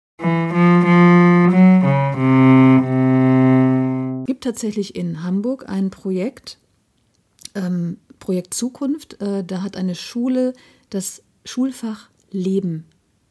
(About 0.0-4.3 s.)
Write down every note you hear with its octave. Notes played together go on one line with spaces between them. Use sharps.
E3
F3
F3
F#3
C#3
C3
C3